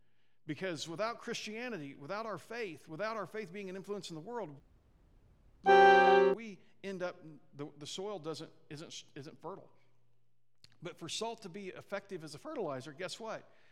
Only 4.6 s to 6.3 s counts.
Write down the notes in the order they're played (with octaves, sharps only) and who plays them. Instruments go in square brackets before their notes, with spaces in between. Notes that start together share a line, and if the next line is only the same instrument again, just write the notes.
[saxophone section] F#3 C4 G4 [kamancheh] G5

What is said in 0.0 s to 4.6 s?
Because without Christianity, without our faith, without our faith being an influence in the world,